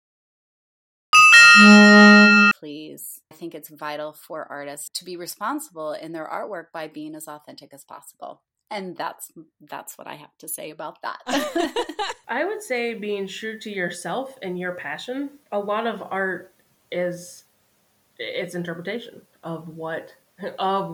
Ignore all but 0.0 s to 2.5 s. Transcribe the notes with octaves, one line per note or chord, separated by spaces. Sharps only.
D#6 E7
F6 A#6
G#3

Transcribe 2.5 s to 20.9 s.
please, I think it's vital for artists to be responsible in their artwork by being as authentic as possible. And that's that's what I have to say about that. I would say being true to yourself and your passion. A lot of art is its interpretation of what of